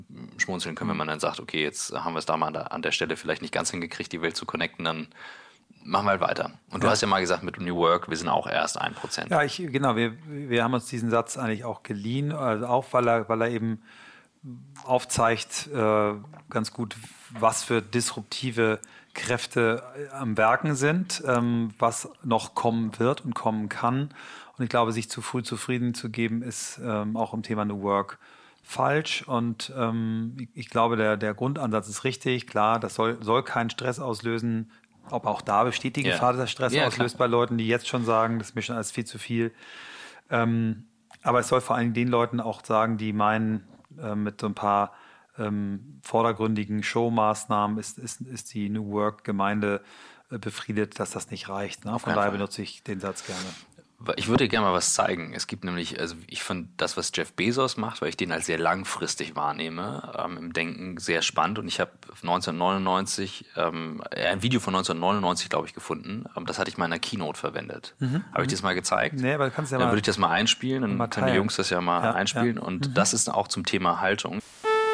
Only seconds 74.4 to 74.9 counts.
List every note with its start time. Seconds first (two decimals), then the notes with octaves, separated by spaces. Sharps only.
74.65 A4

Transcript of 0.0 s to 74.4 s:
schmunzeln können, wenn man dann sagt, okay, jetzt haben wir es da mal an der, an der Stelle vielleicht nicht ganz hingekriegt, die Welt zu connecten, dann machen wir halt weiter. Und du ja. hast ja mal gesagt, mit New Work, wir sind auch erst ein Prozent. Ja, ich, genau, wir, wir haben uns diesen Satz eigentlich auch geliehen, also auch weil er, weil er eben aufzeigt äh, ganz gut, was für disruptive Kräfte am Werken sind, ähm, was noch kommen wird und kommen kann. Und ich glaube, sich zu früh zufrieden zu geben, ist ähm, auch im Thema New Work falsch. Und ähm, ich, ich, glaube, der, der Grundansatz ist richtig. Klar, das soll, soll keinen Stress auslösen, ob auch da besteht die Gefahr, dass Stress ja, auslöst klar. bei Leuten, die jetzt schon sagen, das ist mir schon alles viel zu viel. Ähm, aber es soll vor allen Dingen den Leuten auch sagen, die meinen, äh, mit so ein paar ähm, vordergründigen Showmaßnahmen ist, ist, ist die New Work-Gemeinde äh, befriedet, dass das nicht reicht. Ne? Von daher benutze ich den Satz gerne. Ich würde dir gerne mal was zeigen. Es gibt nämlich, also ich finde das, was Jeff Bezos macht, weil ich den als sehr langfristig wahrnehme, ähm, im Denken sehr spannend. Und ich habe 1999 ähm, ein Video von 1999, glaube ich, gefunden. Ähm, das hatte ich mal in einer Keynote verwendet. Mhm. Habe ich mhm. das mal gezeigt? Nee, aber kannst ja Dann würde ich das mal einspielen, dann mal können die Jungs das ja mal ja, einspielen. Ja. Und mhm. das ist auch zum Thema Haltung.